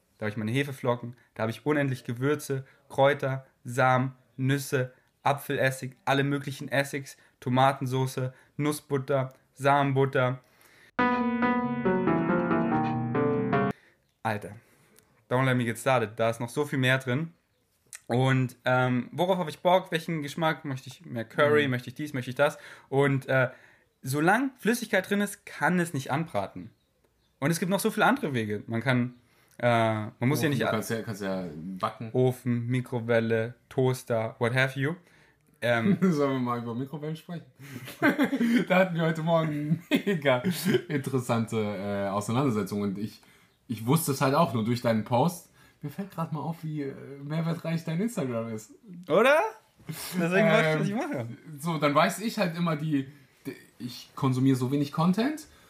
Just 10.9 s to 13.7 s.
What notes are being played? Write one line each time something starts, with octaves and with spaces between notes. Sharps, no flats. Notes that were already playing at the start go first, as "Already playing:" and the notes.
A#3 B3
A#3
A#3 B3
C#3
F#3 A#3
E3 C#4
F3 A#3
E3 A#3
B2 D#3
B2
D3 C4
G3
C#3